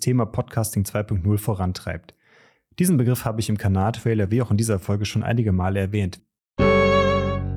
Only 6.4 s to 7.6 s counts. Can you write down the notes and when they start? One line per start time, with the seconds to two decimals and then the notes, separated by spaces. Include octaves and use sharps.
6.59 F#1 F#2 G3 A4 C#5